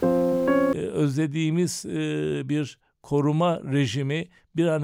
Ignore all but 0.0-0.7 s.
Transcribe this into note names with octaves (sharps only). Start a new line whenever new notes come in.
F3 C4 C5
F3
C#4 C#5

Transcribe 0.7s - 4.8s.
özlediğimiz e, bir koruma rejimi bir an